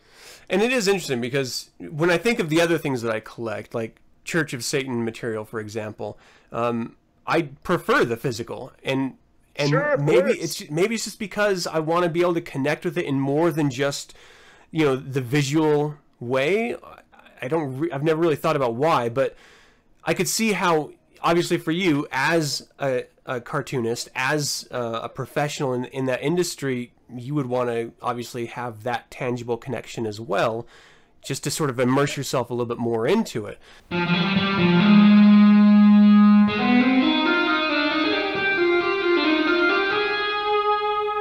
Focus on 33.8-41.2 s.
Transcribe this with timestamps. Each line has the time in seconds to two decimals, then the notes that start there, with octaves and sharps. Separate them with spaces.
33.92 F3
34.06 F3
34.13 G3
34.36 G3
34.58 F3
34.80 G#3
36.48 G#3
36.58 B3
36.80 C4
37.02 D#4
37.25 F4
37.47 D#4
37.69 D4
37.91 D#4
38.04 G#4
38.13 G4
38.35 G4
38.58 F4
38.81 G4
39.02 F4
39.17 D4
39.24 D#4
39.47 F4
39.69 G4
39.91 G#4